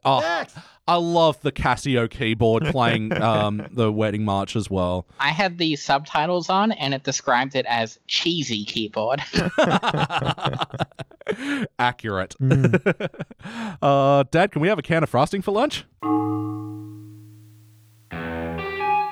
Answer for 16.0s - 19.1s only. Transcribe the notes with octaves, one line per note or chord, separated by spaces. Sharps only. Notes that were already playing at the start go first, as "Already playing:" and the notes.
A2 D#4 F#5 G#5 C#6 D6
E2
G4
G#5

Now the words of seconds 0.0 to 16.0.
Oh, I love the Casio keyboard playing um, the wedding march as well. I had the subtitles on, and it described it as cheesy keyboard. Accurate. Mm. uh, Dad, can we have a can of frosting for lunch?